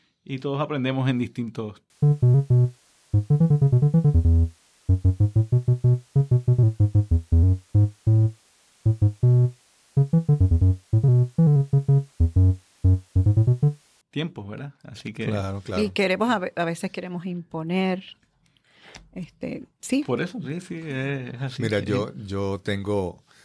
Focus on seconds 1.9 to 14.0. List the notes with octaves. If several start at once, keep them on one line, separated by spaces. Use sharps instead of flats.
D3
B2
C#3
B2
G#2
D3
E3
D3
C#3
B2
D3
E3
D3
E2
E2
F#2
F#2
G#2
A2
B2
B2
B2
C#3
B2
B2
B2
A2
G#2
G#2
E2
E2
F#2
G#2
A2
A2
G#2
B2
C#3
E3
D3
F#2
E2
F#2
A2
C#3
B2
E3
D3
C#3
C#3
C#3
E2
F#2
F#2
F#2
G#2
A2
B2
D3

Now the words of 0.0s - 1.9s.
Y todos aprendemos en distintos